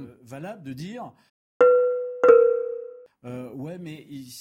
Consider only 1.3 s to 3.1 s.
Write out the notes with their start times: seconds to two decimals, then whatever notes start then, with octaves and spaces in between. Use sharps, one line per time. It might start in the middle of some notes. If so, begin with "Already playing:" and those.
1.61 B4
2.24 B4
2.28 A#4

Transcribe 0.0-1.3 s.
euh, valable de dire